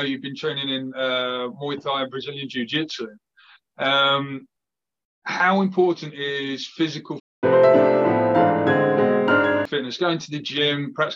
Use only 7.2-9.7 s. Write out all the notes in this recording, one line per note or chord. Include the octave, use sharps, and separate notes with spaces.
C3 F3 A3 C4 B4
C5
E5
C3 F3 A3 D4
A2 F3 B3
G#2 E3 A3 D4 F5
D3 G#3 C4 G#6
B2 G#3 C4
G#2 G#3 D4 F6
G#6